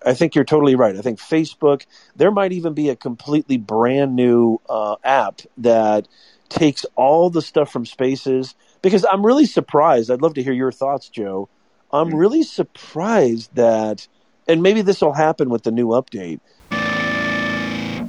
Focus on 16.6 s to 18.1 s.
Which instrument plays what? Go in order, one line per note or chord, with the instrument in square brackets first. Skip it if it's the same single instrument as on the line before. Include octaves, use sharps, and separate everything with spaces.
[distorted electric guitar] E2 A2 [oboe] D5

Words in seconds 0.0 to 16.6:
I think you're totally right. I think Facebook, there might even be a completely brand new uh, app that takes all the stuff from Spaces because I'm really surprised. I'd love to hear your thoughts, Joe. I'm mm. really surprised that, and maybe this will happen with the new update,